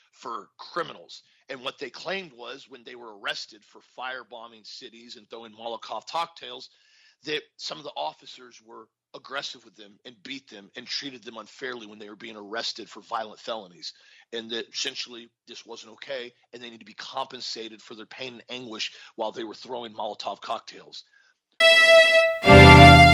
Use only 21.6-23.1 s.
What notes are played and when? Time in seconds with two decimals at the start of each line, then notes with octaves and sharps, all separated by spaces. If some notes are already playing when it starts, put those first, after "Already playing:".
Already playing: E5
22.47 E2 C3 G3 D4 F5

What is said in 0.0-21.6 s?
for criminals. And what they claimed was when they were arrested for firebombing cities and throwing Molotov cocktails, that some of the officers were aggressive with them and beat them and treated them unfairly when they were being arrested for violent felonies. And that essentially this wasn't okay and they need to be compensated for their pain and anguish while they were throwing Molotov cocktails.